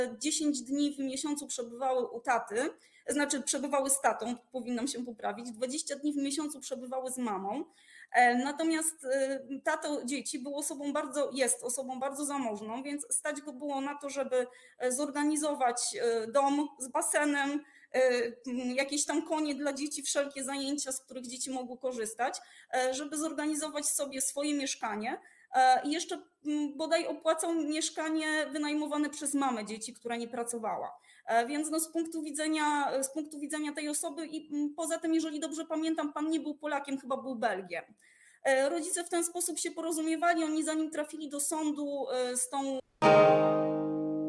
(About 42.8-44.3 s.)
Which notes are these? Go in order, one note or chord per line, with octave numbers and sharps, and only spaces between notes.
D#3 G#3 C4 D#4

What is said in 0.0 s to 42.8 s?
10 dni w miesiącu przebywały u taty, znaczy przebywały z tatą, powinnam się poprawić, 20 dni w miesiącu przebywały z mamą. Natomiast tato dzieci był osobą bardzo, jest osobą bardzo zamożną, więc stać go było na to, żeby zorganizować dom z basenem, E, jakieś tam konie dla dzieci, wszelkie zajęcia, z których dzieci mogły korzystać, e, żeby zorganizować sobie swoje mieszkanie. E, I jeszcze bodaj opłacał mieszkanie wynajmowane przez mamę dzieci, która nie pracowała. Więc no z, punktu widzenia, z punktu widzenia tej osoby i poza tym, jeżeli dobrze pamiętam, pan nie był Polakiem, chyba był Belgiem. E, rodzice w ten sposób się porozumiewali, oni zanim trafili do sądu e, z tą